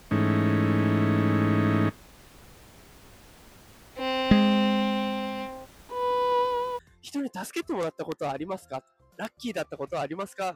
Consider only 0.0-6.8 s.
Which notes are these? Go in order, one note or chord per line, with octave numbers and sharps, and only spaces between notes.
G#2 E3 A3 C#4 D#4
C4
G#3
B4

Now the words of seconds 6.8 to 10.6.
人に助けてもらったことはありますか？ラッキーだったことはありますか？